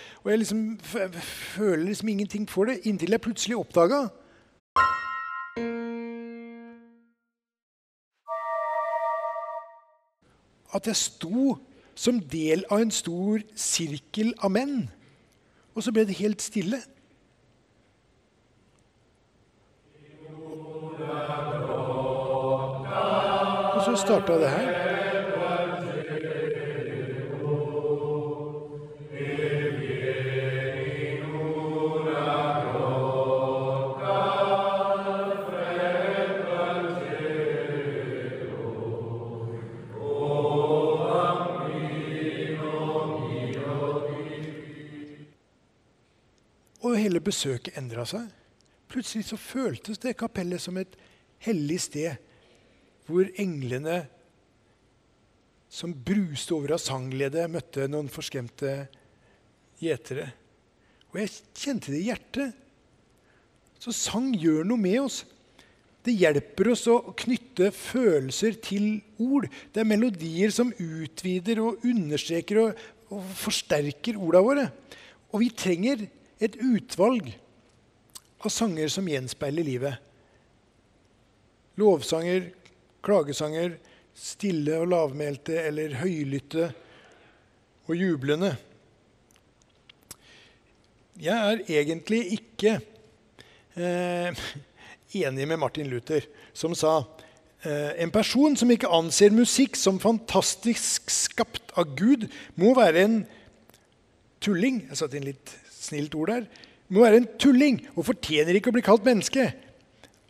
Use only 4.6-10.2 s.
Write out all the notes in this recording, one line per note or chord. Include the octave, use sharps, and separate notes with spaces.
C6 E6 F6 A#6
A#3
D#5 E5 A#5 D6